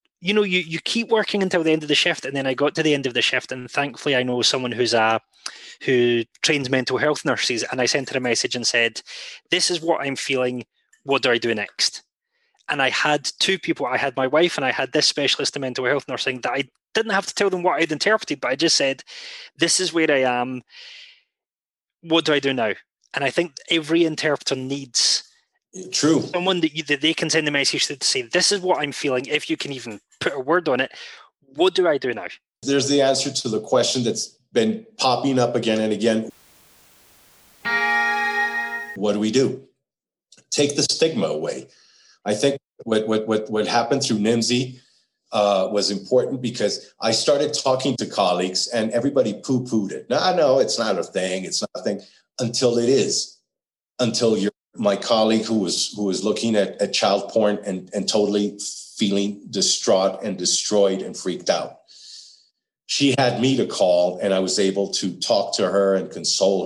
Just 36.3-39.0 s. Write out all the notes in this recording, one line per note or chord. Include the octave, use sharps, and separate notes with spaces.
A#3 G#4 G#5 A#6